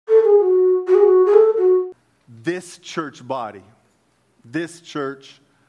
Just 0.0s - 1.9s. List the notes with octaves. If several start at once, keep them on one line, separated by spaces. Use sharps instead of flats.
A4
G#4
F#4
F#4
G#4
F#4
G#4
A4
F#4